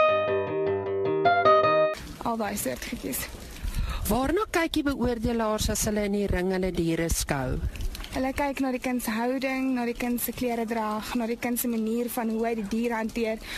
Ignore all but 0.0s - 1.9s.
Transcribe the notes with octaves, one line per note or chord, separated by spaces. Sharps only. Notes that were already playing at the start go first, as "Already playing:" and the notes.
Already playing: D#5
G2
G2
D#3
G2
G2
D#3
G2 F5
G2 D#5
D#3 D#5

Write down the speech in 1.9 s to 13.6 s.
Al daai soort goedjies. Waarna kyk die beoordelaars as hulle in die ring hulle diere skou? Hulle kyk na die kind se houding, na die kind se klere drag, na die kind se manier van hoe hy die dier hanteer,